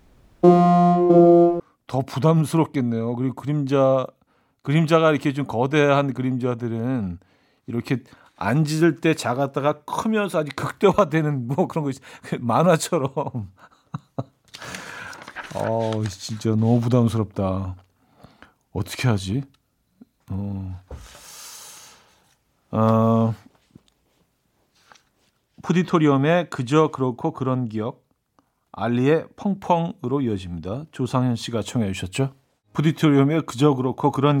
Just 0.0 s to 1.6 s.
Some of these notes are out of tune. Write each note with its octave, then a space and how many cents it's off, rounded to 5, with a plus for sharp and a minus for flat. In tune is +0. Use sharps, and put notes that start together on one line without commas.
F3 +10
F3 -30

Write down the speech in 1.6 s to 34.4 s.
더 부담스럽겠네요. 그리고 그림자 그림자가 이렇게 좀 거대한 그림자들은 이렇게 앉을 때 작았다가 크면서 아주 극대화되는 뭐 그런 거그 만화처럼. 어, 진짜 너무 부담스럽다. 어떻게 하지? 어, 어, 푸디토리움의 그저 그렇고 그런 기억, 알리의 펑펑으로 이어집니다. 조상현 씨가 청해 주셨죠? 푸디토리움의 그저 그렇고 그런